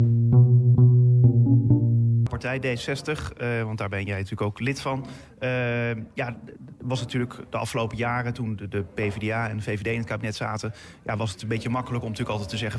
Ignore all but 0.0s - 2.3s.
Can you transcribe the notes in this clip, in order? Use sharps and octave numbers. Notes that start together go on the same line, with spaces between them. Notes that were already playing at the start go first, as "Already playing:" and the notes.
Already playing: A#2
B2
B2
A#2 C4
C#4
A#2 D4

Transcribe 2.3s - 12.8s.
partij D60, uh, want daar ben jij natuurlijk ook lid van. Uh, ja, was natuurlijk de afgelopen jaren toen de, de, PvdA en de VVD in het kabinet zaten... Ja, was het een beetje makkelijk om natuurlijk altijd te zeggen